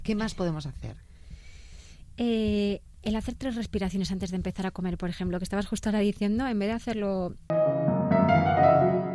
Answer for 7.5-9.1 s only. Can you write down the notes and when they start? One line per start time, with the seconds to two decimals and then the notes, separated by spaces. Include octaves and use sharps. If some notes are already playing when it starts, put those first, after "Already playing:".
Already playing: E3 D#5
7.66 C#3
7.88 F#2
8.11 F#2 E5
8.29 F5
8.34 E3
8.46 F#5
8.57 C#3 D#5
8.63 E5
8.81 F#3